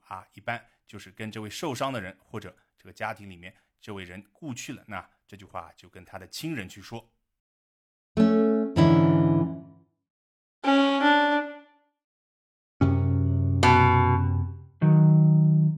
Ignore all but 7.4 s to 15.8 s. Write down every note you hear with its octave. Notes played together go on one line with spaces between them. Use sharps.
A3 C#4
G#2 D3 E3 C#4 E4
C#4
D4
F#2 C3 C#4
B2
D#3 F#3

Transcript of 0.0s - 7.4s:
啊，一般就是跟这位受伤的人或者这个家庭里面这位人故去了，那这句话就跟他的亲人去说。